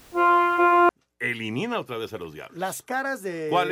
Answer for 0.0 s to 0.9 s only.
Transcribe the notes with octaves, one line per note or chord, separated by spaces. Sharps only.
F4
F4